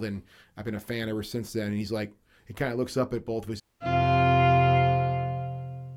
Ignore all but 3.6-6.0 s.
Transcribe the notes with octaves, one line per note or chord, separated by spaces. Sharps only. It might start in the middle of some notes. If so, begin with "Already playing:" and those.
F2 C3 F4